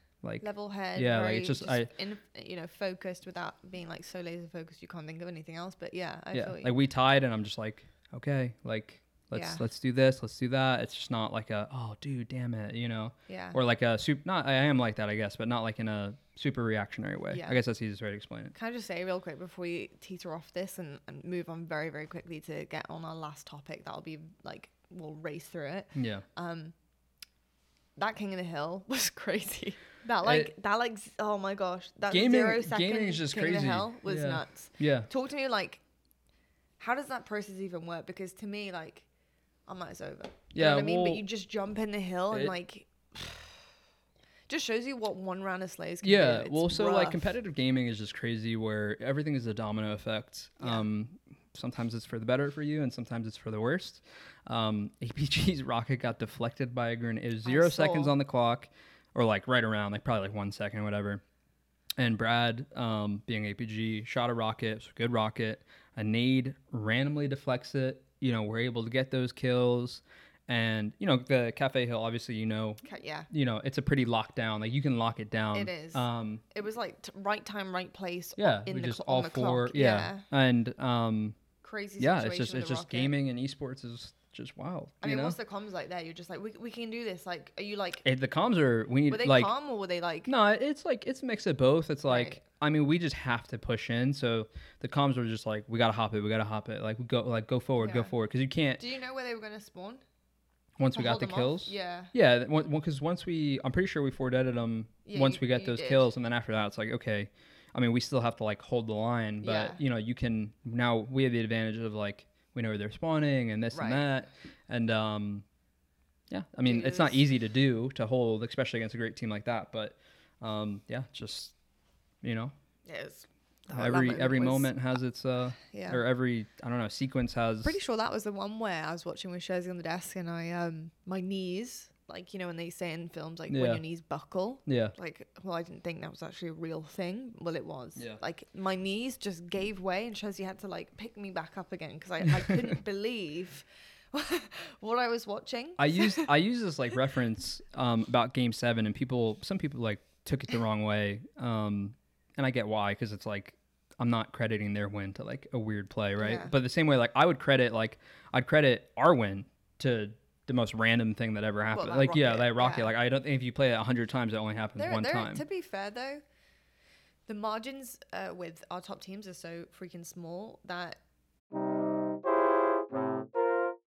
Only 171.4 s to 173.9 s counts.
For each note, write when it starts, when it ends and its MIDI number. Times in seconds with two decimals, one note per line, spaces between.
171.53 172.15 48
171.53 172.15 55
171.53 172.15 63
172.25 172.80 64
172.25 172.80 65
172.25 172.80 67
172.25 172.80 68
172.25 172.80 72
172.25 172.80 73
172.91 173.19 45
172.91 173.19 48
173.35 173.68 65
173.35 173.68 70
173.35 173.68 72